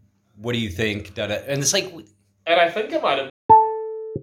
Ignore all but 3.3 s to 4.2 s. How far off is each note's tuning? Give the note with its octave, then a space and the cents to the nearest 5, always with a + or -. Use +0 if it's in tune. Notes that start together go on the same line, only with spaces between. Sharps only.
A4 +0 A5 +0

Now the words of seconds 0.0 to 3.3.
what do you think? And it's like And I think it might have.